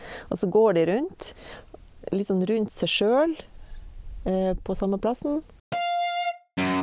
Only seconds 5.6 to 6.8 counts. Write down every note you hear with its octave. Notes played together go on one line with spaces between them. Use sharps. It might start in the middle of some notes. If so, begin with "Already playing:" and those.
F5
F#2